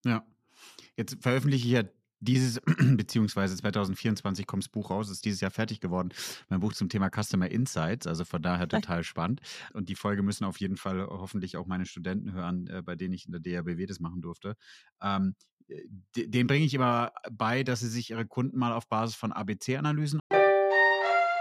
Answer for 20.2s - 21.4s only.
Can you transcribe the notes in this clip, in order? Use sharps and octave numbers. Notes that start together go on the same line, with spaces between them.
G4 D5
A#5
F5